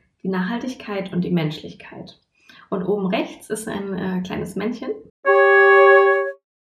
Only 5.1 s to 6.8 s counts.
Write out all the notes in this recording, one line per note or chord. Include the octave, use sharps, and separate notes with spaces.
G4 C#5